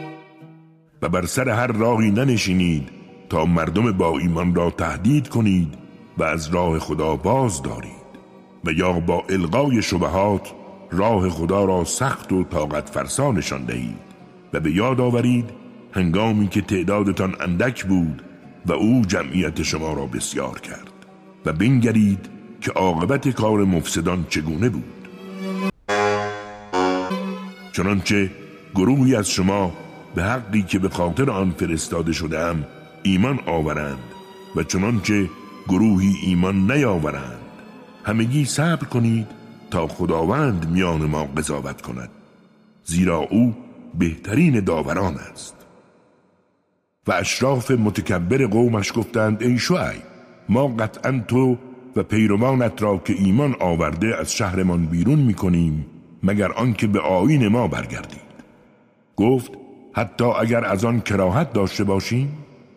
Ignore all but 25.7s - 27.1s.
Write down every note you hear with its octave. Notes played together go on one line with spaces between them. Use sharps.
G#2
F#2